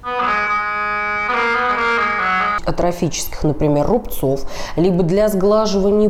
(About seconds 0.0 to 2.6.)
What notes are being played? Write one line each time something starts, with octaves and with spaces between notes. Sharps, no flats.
B3
F#3
G#3
G#3
B3
A#3
B3
G#3
A#3
G#3
F#3
G#3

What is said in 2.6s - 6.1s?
атрофических, например, рубцов, либо для сглаживания